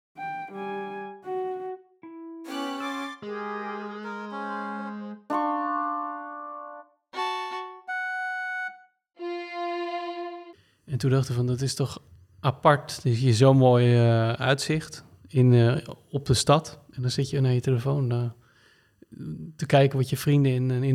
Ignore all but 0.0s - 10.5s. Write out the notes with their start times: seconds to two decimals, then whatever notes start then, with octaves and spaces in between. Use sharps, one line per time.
0.18 G5
0.52 G3 G#5
1.24 F#4
2.03 E4
2.46 B3 C#4 G4 F#6
2.80 F#4 C6 D6 E6 A6
3.23 G#3 G4 G#4 A#4
4.04 A#4
4.32 C#4 C5
5.30 D4 F5 C6 C#6
7.14 F#4 A5
7.88 F#5
9.20 F4